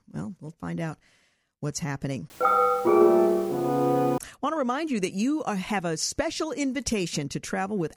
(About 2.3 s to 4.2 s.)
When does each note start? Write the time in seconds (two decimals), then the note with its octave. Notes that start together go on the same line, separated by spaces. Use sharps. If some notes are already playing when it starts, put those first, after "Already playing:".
2.41 B4 G5 D#6
2.85 A#2 G3 A3 F4 G#4 G#5
3.51 C#3 F3 B3